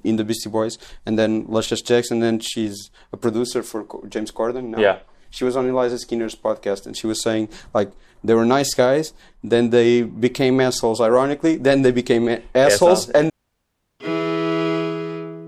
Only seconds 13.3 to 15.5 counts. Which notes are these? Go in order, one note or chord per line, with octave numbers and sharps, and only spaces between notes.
E3 G#4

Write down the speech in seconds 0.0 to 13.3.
in the Beastie Boys, and then Luscious Jackson. Then she's a producer for Co- James Corden. Now. Yeah. She was on Eliza Skinner's podcast, and she was saying like they were nice guys, then they became assholes. Ironically, then they became a- assholes, Assholes. and